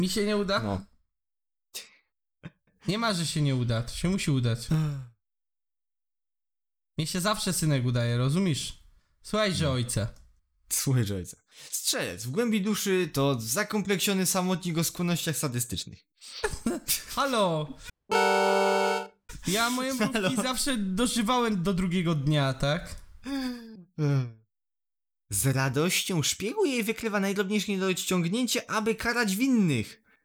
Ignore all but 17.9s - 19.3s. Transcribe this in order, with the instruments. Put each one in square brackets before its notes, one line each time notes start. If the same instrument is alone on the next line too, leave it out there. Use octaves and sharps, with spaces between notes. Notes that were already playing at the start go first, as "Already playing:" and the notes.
[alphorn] G3 [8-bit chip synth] A4 A#4 F#5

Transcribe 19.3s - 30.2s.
Ja moje mrówki zawsze dożywałem do drugiego dnia, tak? Z radością szpiegu jej wykrywa najdrobniejsze niedociągnięcie, aby karać winnych.